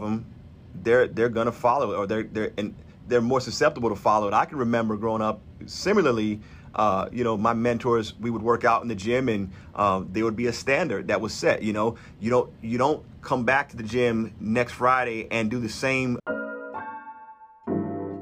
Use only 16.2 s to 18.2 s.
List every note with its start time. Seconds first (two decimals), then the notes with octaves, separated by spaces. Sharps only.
16.27 A3 C#4 B4 D#5 F6
16.74 A5 C#6 G6
17.67 G2 D#3 E3 F#3 A3